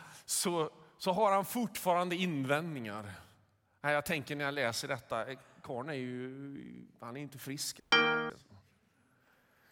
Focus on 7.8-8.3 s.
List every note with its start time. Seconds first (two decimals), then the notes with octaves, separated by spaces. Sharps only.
7.92 D#3 A#3 G5